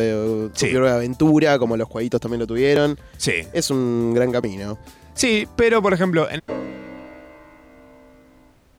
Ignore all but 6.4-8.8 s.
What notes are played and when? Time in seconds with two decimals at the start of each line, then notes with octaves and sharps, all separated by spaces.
6.48 C2 D#4 A#4 C5 C#5